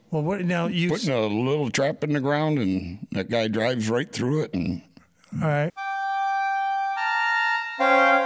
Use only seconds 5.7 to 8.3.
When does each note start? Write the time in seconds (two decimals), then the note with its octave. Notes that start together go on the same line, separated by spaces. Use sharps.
5.77 G5 D6
6.96 A5 A#5 F6
7.80 C#4 C5 F5 G5